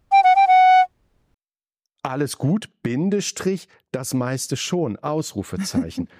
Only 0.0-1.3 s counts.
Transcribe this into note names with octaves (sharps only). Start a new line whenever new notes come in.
G5
F#5
G5
F#5